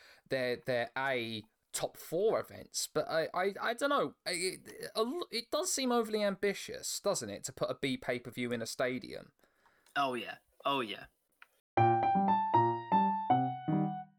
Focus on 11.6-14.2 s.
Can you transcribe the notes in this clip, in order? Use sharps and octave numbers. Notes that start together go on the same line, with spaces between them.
A#2 G5
G5
G3
A5
A#2 A#5
G3 A5
C3 F#5
D#3 G3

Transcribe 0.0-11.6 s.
their their A top four events, but I I, I don't know. It, it does seem overly ambitious, doesn't it, to put a B pay per view in a stadium? Oh yeah, oh yeah.